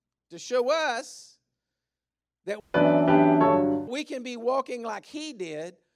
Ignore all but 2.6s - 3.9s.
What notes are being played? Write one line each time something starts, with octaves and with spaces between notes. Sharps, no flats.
F#2 E3 B3 D4 B4 D5
F#2 E3 B3 D4 G4 B4
G2 D3 F#3 A4 C#5